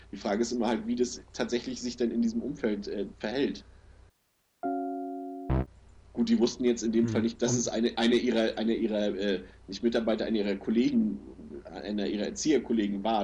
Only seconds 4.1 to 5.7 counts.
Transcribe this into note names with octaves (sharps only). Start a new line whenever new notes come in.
C#4 F#4 F5
C2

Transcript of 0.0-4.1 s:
Die Frage ist immer halt, wie das tatsächlich sich dann in diesem Umfeld äh, verhält.